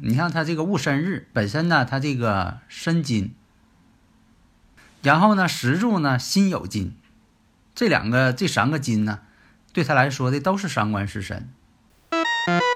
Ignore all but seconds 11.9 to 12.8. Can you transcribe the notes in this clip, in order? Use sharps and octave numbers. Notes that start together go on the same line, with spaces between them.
E4
A#5
F3
B4